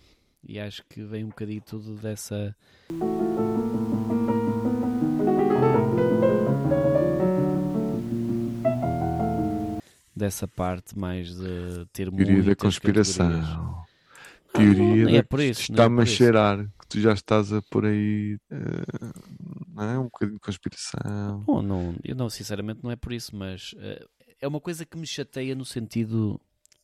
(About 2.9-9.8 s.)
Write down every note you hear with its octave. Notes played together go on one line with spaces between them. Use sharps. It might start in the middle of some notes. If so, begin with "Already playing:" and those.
Already playing: E3
A3 F#4
A3 F4
A2 A4
A#3
A2
A2
A#3
A2 A#4
A2
B3
B3
D#3
G#3
F#4
G#3 G4
G#4
C3
A4
A2 A#4
F3
B4
A2
C5
G#3
C#3
D#2
C#5
D#2 C#5
D5
F3
F#3
D3
F#3
A3
A#2
A#2
A#2
A#2
B2 E5
E2 F5
E2 F#5
A3 F5
G#2